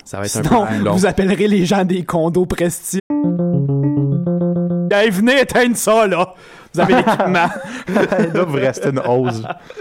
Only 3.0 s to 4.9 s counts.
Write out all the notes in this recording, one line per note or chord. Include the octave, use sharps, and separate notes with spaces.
D4
F3
F3
C#3
C#3
D4
C#3
F3
F3
F3
F3
F3